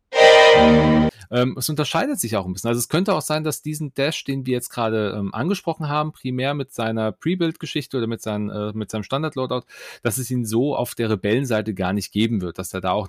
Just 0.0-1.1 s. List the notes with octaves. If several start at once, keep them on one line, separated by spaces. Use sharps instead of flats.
A#4 C5 D5 D#5 G5 B5
D#2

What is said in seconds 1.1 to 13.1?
Ähm, es unterscheidet sich auch ein bisschen. Also es könnte auch sein, dass diesen Dash, den wir jetzt gerade ähm, angesprochen haben, primär mit seiner Pre-Build-Geschichte oder mit, seinen, äh, mit seinem Standard-Loadout, dass es ihn so auf der Rebellenseite gar nicht geben wird, dass er da auch